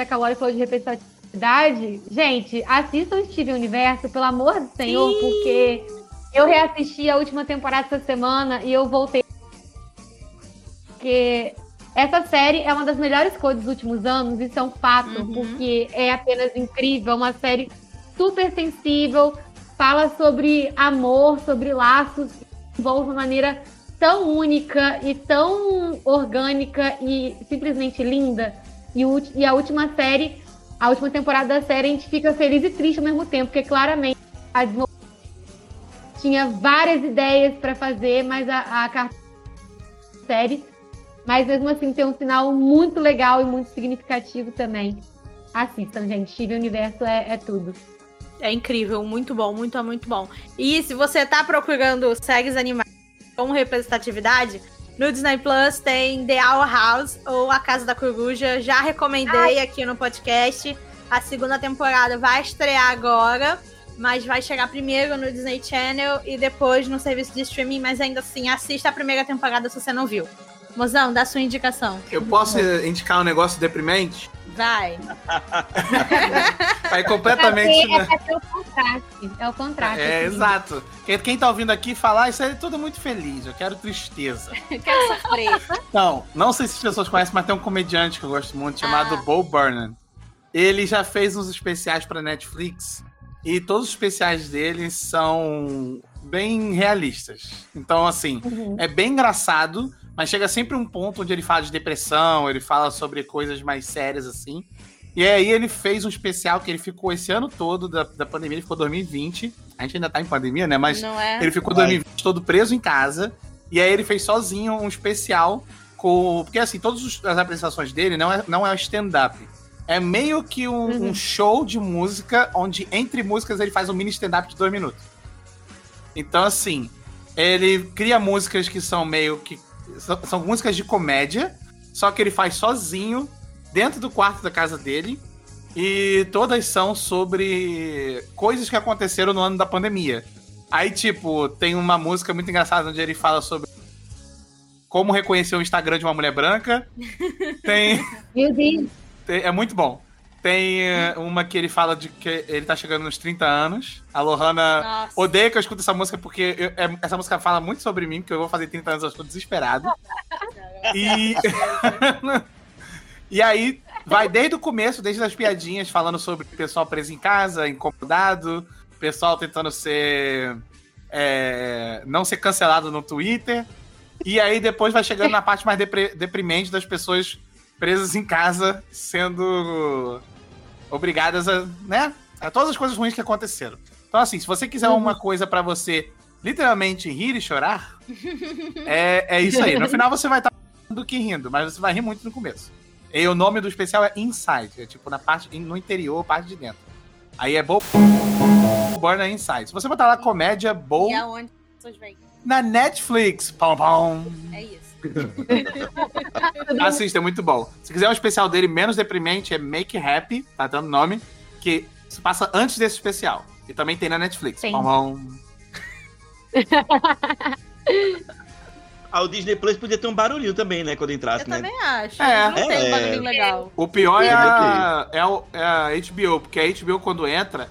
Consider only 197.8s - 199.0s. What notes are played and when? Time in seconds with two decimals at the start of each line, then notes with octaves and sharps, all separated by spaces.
197.94 C#3 E3 G#3
198.16 D2
198.40 C#3 E3 G#3
198.63 A2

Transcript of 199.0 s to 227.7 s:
Burner Inside. Se você botar lá comédia Bo. E aonde as pessoas veem? Na Netflix. Pão, pão. É isso. Assista, é muito bom. Se quiser um especial dele menos deprimente, é Make Happy, tá dando nome, que se passa antes desse especial. E também tem na Netflix. Tem. Ah, o Disney Plus podia ter um barulhinho também, né? Quando entrasse, Eu né? também acho. É. Não é, tem um barulhinho legal. O pior é a, é, a, é a HBO, porque a HBO, quando entra,